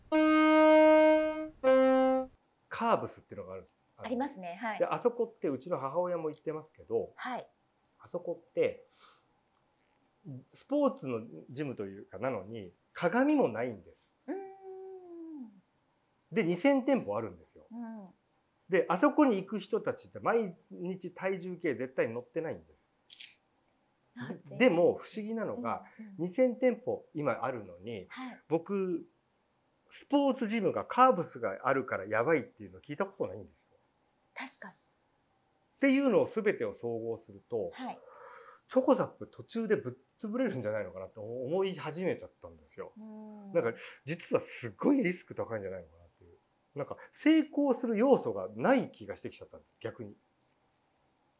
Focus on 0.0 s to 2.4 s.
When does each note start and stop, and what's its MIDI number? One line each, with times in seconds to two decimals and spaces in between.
0.13 1.44 63
1.65 2.20 60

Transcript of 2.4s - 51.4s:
カーブスっていうのがあるんですありますね。はいで。あそこってうちの母親も言ってますけどはい。あそこってスポーツのジムというかなのに鏡もないんです。うーん。で2000店舗あるんですよ。うん。であそこに行く人たちって毎日体重計絶対乗ってないんです。で？でも不思議なのが、うんうん2000店舗今あるのにはい。僕スポーツジムがカーブスがあるからやばいっていうの聞いたことないんですよ。確かに。っていうのを全てを総合するとはい。チョコザップ途中でぶっ潰れるんじゃないのかなと思い始めちゃったんですよ。うんなんか実はすごいリスク高いんじゃないのかなっていう。なんか成功する要素がない気がしてきちゃったんです逆に。